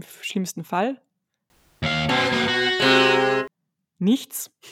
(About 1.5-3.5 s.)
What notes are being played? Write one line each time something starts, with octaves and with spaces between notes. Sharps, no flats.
D#2 F5
B2 C#4 C5
A#3 B3
F#4
C3 G#3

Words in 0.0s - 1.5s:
schlimmsten Fall?